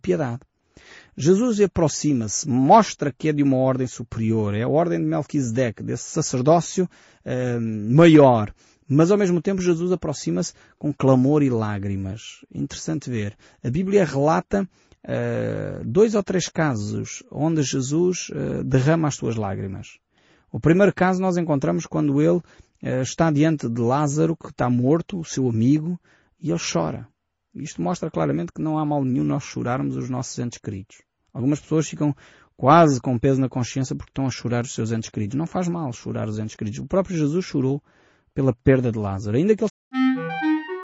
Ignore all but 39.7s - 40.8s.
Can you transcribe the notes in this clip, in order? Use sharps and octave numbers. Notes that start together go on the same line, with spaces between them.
C4
E3
G5
D#4
A#5
F#4